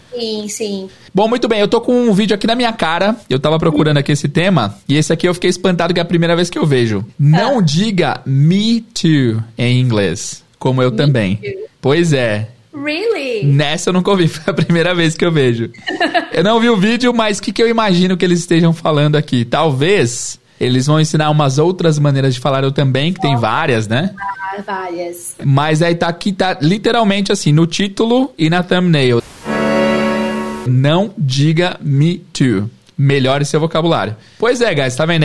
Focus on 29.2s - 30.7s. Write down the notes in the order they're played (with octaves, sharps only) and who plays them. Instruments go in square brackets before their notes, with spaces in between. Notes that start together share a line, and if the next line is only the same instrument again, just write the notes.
[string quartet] D2 F#3 E5 [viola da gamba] A#4 C#5